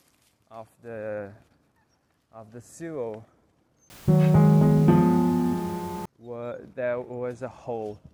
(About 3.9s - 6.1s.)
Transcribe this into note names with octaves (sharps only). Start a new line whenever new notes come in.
D#3 F#3
D#3 G#3
G#3 B3
F3 B3